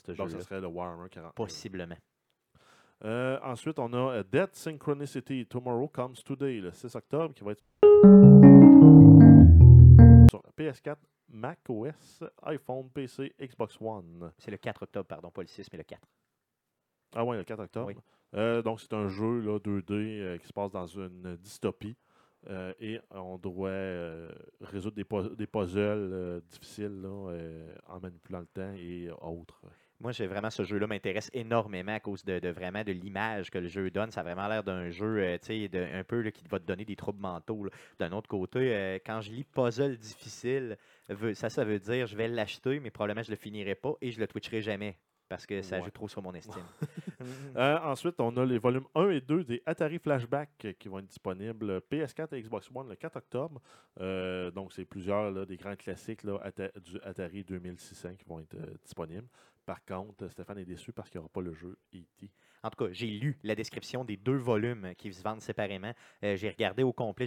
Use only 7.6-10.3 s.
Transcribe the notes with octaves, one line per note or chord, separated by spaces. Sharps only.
G#4
G3
C#3
C#4
D#4
D#3
G#2
A#3
E2
B2
E2
A#3